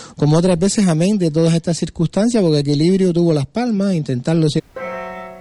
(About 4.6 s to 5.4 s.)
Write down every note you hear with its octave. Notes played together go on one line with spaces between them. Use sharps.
F#3 C5 E5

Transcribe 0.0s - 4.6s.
como otras veces, amén, de todas estas circunstancias, porque equilibrio tuvo las palmas, intentarlo sí